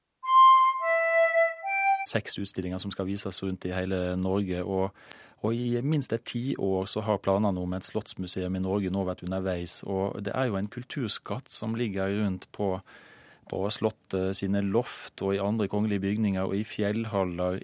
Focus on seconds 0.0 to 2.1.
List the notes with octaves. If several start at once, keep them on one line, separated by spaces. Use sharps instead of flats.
C6
E5
G5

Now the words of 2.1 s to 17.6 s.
seks utstillinger som skal vises rundt i hele Norge. og og i minst et tiår så har planene om et slottsmuseum i Norge nå vært underveis. Og det er jo en kulturskatt som ligger rundt på, på Slottet sine loft og i andre kongelige bygninger og i fjellhaller